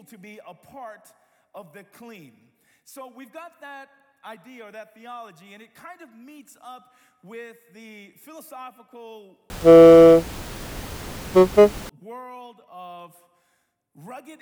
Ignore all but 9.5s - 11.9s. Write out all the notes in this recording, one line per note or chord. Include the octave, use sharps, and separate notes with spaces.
E3
F#3
G#3